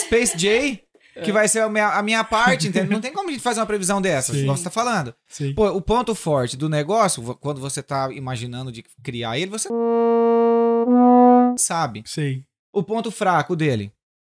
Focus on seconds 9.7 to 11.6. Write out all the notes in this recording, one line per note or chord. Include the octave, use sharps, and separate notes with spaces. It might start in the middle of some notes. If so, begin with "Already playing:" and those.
Already playing: A#3
B3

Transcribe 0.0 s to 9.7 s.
Space J, que vai ser a minha, a minha parte, entendeu? Não tem como a gente fazer uma previsão dessas, Sim. igual você tá falando. Sei, Pô, o ponto forte do negócio, quando você tá imaginando de criar ele, você